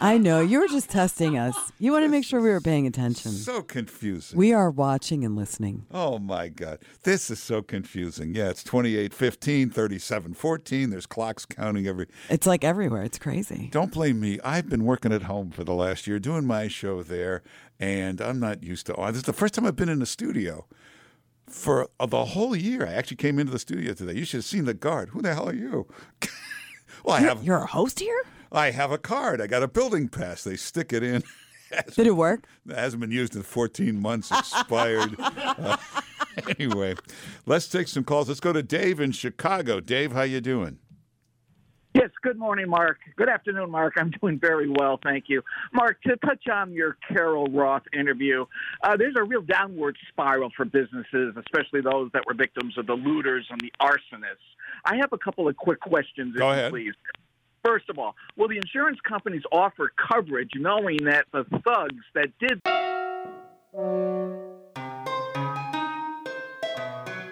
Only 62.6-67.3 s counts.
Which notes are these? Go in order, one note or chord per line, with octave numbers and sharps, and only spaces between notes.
F#4 E5 F5
F#3 D5
C3
C5
C#3
G#5
D#4
C5
E5
B2
F#3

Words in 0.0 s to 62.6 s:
I know. You were just testing us. You want to make sure we were paying attention. So confusing. We are watching and listening. Oh, my God. This is so confusing. Yeah, it's 28 15, 37 14. There's clocks counting every. It's like everywhere. It's crazy. Don't blame me. I've been working at home for the last year, doing my show there, and I'm not used to. Oh, this is the first time I've been in a studio for uh, the whole year. I actually came into the studio today. You should have seen the guard. Who the hell are you? Well, I have. You're a host here. I have a card. I got a building pass. They stick it in. Did it work? It hasn't been used in 14 months. Expired. uh, anyway, let's take some calls. Let's go to Dave in Chicago. Dave, how you doing? Yes, good morning, Mark. Good afternoon, Mark. I'm doing very well, thank you. Mark, to touch on your Carol Roth interview, uh, there's a real downward spiral for businesses, especially those that were victims of the looters and the arsonists. I have a couple of quick questions, Go if ahead. please. First of all, will the insurance companies offer coverage knowing that the thugs that did